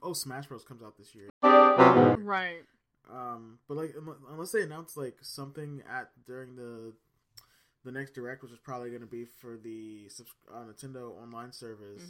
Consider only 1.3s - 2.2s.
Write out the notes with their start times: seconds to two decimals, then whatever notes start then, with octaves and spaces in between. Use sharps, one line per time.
1.44 C4 D4 G4 G#4 D5
1.78 C3 F#3 C#4 F4 G4 B4
1.95 E2 G#2 B2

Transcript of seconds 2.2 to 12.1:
Right. Um, but like unless they announce like something at during the the next direct, which is probably going to be for the uh, Nintendo Online service.